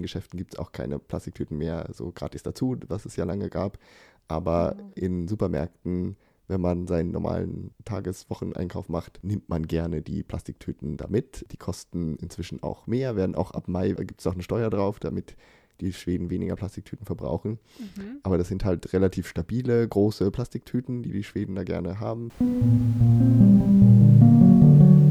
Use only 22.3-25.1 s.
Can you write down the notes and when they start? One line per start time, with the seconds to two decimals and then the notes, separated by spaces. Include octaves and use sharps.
22.40 B3
22.61 A#2
22.81 A#2
23.00 A#2
23.20 C4
23.40 G3
23.60 G3
23.81 A#2
24.01 D3
24.21 A#3
24.41 F#3
24.61 D3
24.80 F#3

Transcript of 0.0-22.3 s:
Geschäften gibt es auch keine Plastiktüten mehr so gratis dazu, was es ja lange gab. Aber in Supermärkten, wenn man seinen normalen Tageswocheneinkauf macht, nimmt man gerne die Plastiktüten damit. Die kosten inzwischen auch mehr, werden auch ab Mai, gibt es auch eine Steuer drauf, damit die Schweden weniger Plastiktüten verbrauchen. Mhm. Aber das sind halt relativ stabile, große Plastiktüten, die die Schweden da gerne haben